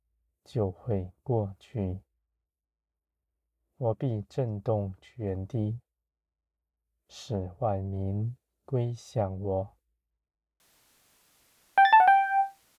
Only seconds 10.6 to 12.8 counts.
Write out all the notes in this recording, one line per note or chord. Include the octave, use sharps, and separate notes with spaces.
G5
A6
A5
F#5
G5